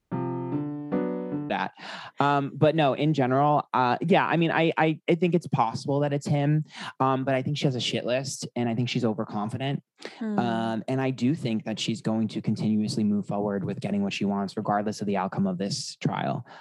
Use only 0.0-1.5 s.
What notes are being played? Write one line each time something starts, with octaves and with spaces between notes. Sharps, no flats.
C3 F3
D3
F#3 B3 D4
D3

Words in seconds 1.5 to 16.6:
at. Um, but no, in general, uh, yeah. I mean, I, I I think it's possible that it's him, um, but I think she has a shit list, and I think she's overconfident. Hmm. Um, and I do think that she's going to continuously move forward with getting what she wants, regardless of the outcome of this trial.